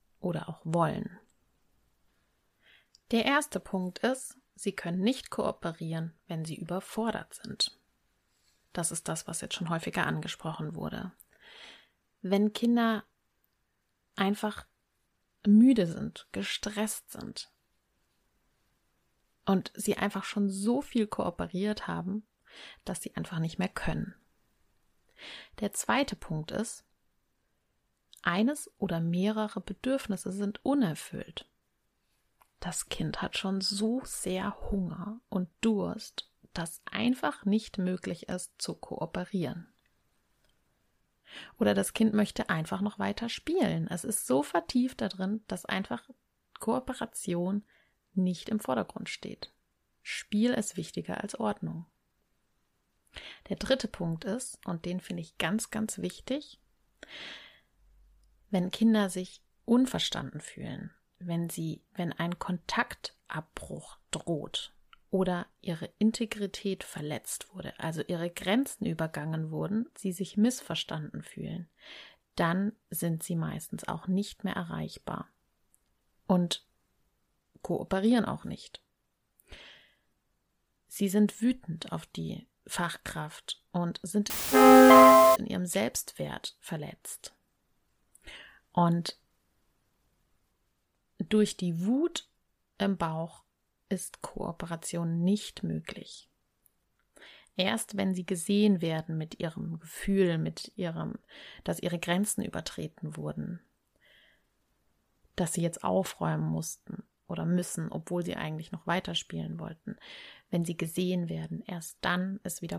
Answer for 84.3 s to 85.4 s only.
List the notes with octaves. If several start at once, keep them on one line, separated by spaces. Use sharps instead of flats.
C4 G#4
E5 C6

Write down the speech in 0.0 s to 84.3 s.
oder auch wollen. Der erste Punkt ist, sie können nicht kooperieren, wenn sie überfordert sind. Das ist das, was jetzt schon häufiger angesprochen wurde. Wenn Kinder einfach müde sind, gestresst sind und sie einfach schon so viel kooperiert haben, dass sie einfach nicht mehr können. Der zweite Punkt ist, eines oder mehrere Bedürfnisse sind unerfüllt. Das Kind hat schon so sehr Hunger und Durst, dass einfach nicht möglich ist zu kooperieren. Oder das Kind möchte einfach noch weiter spielen. Es ist so vertieft da drin, dass einfach Kooperation nicht im Vordergrund steht. Spiel ist wichtiger als Ordnung. Der dritte Punkt ist, und den finde ich ganz, ganz wichtig, wenn Kinder sich unverstanden fühlen, wenn sie, wenn ein Kontaktabbruch droht oder ihre Integrität verletzt wurde, also ihre Grenzen übergangen wurden, sie sich missverstanden fühlen, dann sind sie meistens auch nicht mehr erreichbar und kooperieren auch nicht. Sie sind wütend auf die Fachkraft und sind